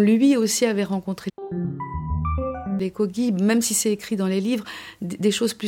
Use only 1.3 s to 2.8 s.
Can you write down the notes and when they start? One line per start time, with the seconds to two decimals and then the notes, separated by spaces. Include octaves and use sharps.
1.38 G4
1.51 F3
1.64 C#3
1.80 B5
1.94 D#2
2.10 D#2
2.25 D6
2.38 C4
2.54 F#5
2.66 G3